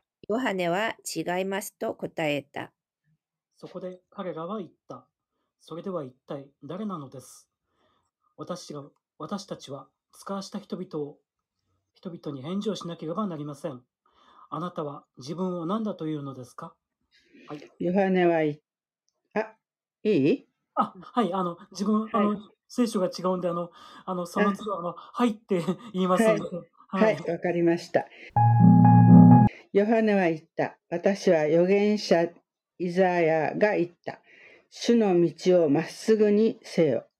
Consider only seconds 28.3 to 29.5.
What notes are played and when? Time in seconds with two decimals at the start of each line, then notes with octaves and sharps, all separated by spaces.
28.36 A#2 G#5
28.60 F3 G#3 B3
28.83 A#2 G#5
29.08 F3 G#3 B3
29.31 B2 G#5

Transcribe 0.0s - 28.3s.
ヨハネは違いますと答えた。そこで彼らは言った。それでは一体誰なのです？私が私たちは使わした人々を人々に返事をしなければなりません。あなたは自分を何だというのですか？はい。ヨハネは言あ、いい？あ、はい、あの、自分、あの、聖書が違うんで、あの、あの、その都度、あの、はいって言いますので。はい、わかりました。